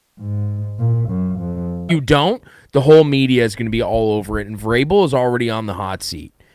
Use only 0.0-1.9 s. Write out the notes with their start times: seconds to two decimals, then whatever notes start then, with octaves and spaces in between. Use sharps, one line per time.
0.20 G#2
0.80 A#2
1.09 F#2
1.39 F2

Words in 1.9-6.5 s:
you don't, the whole media is going to be all over it, and Vrabel is already on the hot seat.